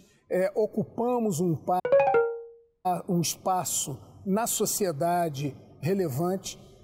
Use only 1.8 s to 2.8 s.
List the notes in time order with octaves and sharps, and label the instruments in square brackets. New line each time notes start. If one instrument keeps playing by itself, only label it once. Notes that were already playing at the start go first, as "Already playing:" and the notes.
[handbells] B4
C#5
G#5
G5
A#4